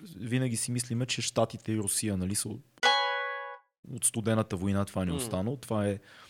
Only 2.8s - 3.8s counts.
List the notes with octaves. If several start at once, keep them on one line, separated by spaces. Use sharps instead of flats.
B4 C#5 G#5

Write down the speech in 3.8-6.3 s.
студената война, това не е останало, това е